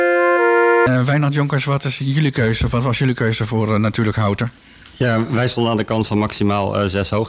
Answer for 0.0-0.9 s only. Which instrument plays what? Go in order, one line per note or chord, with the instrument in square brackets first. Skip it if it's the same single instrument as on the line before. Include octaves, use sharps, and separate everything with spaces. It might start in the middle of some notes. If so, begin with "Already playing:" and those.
Already playing: [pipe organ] F4 [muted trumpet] C5
[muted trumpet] A#4